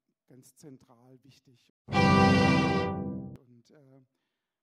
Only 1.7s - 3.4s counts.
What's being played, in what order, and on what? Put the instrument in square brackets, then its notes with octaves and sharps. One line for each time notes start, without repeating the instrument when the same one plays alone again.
[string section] G1 C2 F2 F#3 G4 B4